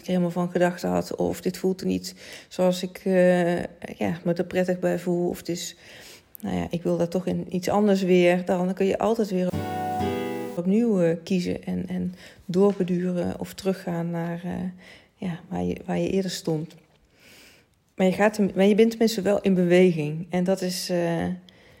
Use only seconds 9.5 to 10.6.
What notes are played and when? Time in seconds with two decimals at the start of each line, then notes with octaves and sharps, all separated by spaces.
9.52 G2 E3 A3 D4 F#4
9.99 B2 G3 B3 E4 G#4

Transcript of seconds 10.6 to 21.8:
opnieuw kiezen en, en doorbeduren of teruggaan naar ja, waar, je, waar je eerder stond. Maar je, gaat, maar je bent tenminste wel in beweging en dat is